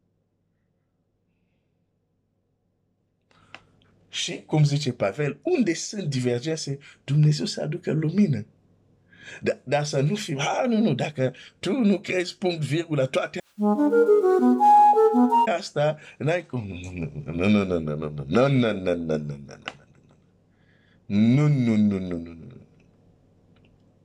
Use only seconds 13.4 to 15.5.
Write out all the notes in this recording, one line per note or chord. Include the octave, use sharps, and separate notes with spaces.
G#3
D4
A#4
G#4
F#4
B3
G#5
A4
B3
A#5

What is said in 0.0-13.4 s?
Și, cum zice Pavel, unde sunt divergențe, Dumnezeu să aducă lumină. Dar, dar să nu fim, ah, nu, nu, dacă tu nu crezi punct, virgulă, toate